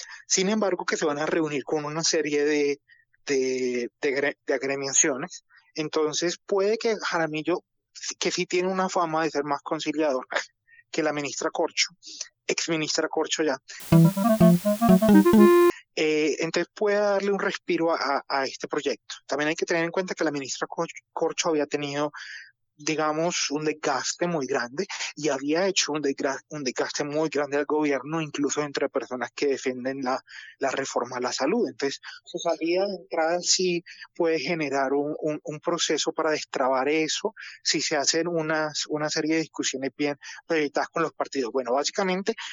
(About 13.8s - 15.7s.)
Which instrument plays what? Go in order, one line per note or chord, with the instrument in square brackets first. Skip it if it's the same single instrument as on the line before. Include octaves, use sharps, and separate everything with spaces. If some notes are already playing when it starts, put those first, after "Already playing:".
[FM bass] E3 [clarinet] G3
[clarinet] G3
G3
A#3
A3
[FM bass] F3 [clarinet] A3
[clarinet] G#3
A#3
[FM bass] F#3 [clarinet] A3
[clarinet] A3
[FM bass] G#3
[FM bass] G3 [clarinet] D#4
[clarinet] F4
[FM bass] A3
[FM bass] G#3 [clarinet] F4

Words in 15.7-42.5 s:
eh, entonces puede darle un respiro a, a, este proyecto. También hay que tener en cuenta que la ministra Corcho había tenido digamos, un desgaste muy grande y había hecho un, un desgaste muy grande al gobierno, incluso entre personas que defienden la, la reforma a la salud. Entonces, su salida de entrada sí puede generar un, un, proceso para destrabar eso, si se hacen unas, una serie de discusiones bien evitadas con los partidos. Bueno, básicamente,